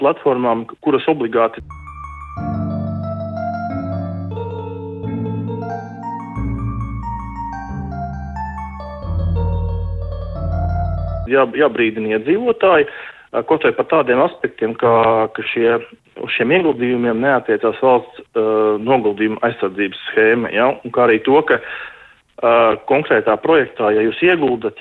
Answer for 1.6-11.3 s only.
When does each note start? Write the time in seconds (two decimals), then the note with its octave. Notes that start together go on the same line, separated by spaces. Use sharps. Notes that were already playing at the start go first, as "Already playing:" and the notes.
Already playing: D2 D3
1.70 C#6
1.87 D6
2.04 C#6
2.21 D6
2.37 G2 D3 F3 A3 D4 F5
2.54 E5
2.70 D5
2.87 E5
3.03 E5
3.20 E5
3.37 F5
3.54 F5
3.70 G2 F3 C#4 E5
3.92 D5
4.31 A4
4.36 A#4
4.51 A#4
4.59 A4
5.03 A2 F3 A#3 C#4 A4
5.26 A4
5.48 A#4
5.62 F5
5.70 G5
6.03 A#5
6.20 C#6
6.36 A#1 A2 G3 C#4 C#6
6.58 D6
6.81 C#6
7.03 A#5
7.19 C#6
7.36 A#5
7.53 G5
7.69 D2 C#3 G3
7.92 F5
8.13 G5
8.36 A5
8.58 C#6
8.80 D5
9.02 G1 F2 E3 C#5
9.19 C#5
9.36 A#4
9.52 A#4
9.69 C#5
10.02 D5
10.12 C#5
10.22 D5
10.35 G1 F2 D3 F3 E5
10.52 F5
10.69 F5
10.85 E5
10.98 D5
11.08 E5